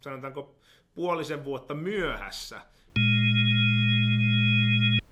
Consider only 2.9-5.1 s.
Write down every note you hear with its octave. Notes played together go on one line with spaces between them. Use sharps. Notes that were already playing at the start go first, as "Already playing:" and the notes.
A#2 G#3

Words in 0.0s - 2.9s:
sanotaanko puolisen vuotta myöhässä,